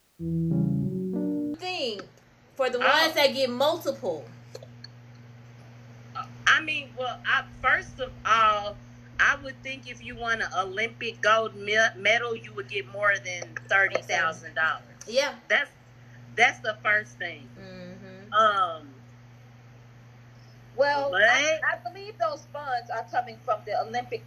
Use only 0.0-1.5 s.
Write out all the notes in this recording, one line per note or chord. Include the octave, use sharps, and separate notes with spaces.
E2 E3
C#3 G3 C#4
A#2 F#3
A#3 D4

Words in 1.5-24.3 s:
think for the Oh. ones that get multiple, I mean, well, I, first of all, I would think if you won an Olympic gold medal, you would get more than thirty thousand dollars. yeah. That's that's the first thing. Mm-hmm. Um, Well? I, I believe those funds are coming from the Olympic